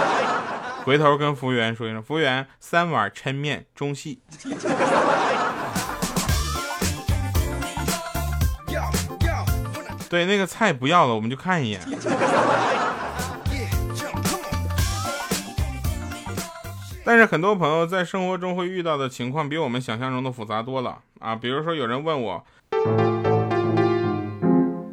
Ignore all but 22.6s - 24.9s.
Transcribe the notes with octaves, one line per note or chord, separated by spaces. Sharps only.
G4 A4
A2 E3
F4 G4
A1 G4 A4
F4 G4
A2
E3
F4 G4
G#2
F3 G#3 C4